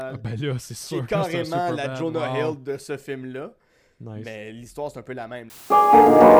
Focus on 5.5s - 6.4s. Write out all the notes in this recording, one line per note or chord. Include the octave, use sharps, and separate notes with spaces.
G#4 D5 G#5
D3 A#3
A#2 D#3
F#3 A#3 F4 B4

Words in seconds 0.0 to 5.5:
Ah, ben là, c'est sûr. carrément la. Jonah Wow. Hill de ce film-là. Nice. Mais l'histoire, c'est un peu la même.